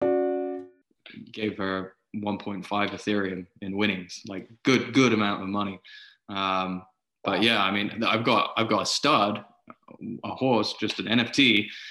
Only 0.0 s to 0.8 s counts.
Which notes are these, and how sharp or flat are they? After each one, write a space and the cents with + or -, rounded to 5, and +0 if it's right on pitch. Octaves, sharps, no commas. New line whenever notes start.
C#4 +0 F#4 -25 D5 +0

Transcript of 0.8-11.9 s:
gave her 1.5 Ethereum in winnings, like good good amount of money. Um, but yeah, I mean, I've got I've got a stud, a horse, just an NFT.